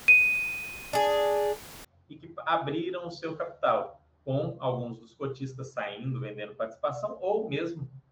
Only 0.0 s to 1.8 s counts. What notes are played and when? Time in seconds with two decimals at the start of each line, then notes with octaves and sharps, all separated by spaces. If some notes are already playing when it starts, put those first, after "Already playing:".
0.08 D#7
0.93 D4 G#4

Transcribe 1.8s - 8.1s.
e que abriram o seu capital, com alguns dos cotistas saindo, vendendo participação, ou mesmo